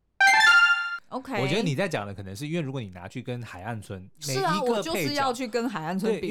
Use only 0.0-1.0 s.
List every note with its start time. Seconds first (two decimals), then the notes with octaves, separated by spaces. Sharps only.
0.20 G5
0.27 C7
0.33 A5
0.40 A6
0.46 F6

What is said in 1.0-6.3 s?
OK，我觉得你在讲的可能是因为如果你拿去跟海岸村，是啊，我就是要去跟海岸村比、啊。